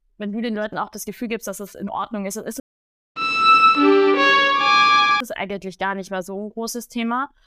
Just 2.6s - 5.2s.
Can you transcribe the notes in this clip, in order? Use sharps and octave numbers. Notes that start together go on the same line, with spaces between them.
E6
D4 G4
C#5
G#5 D6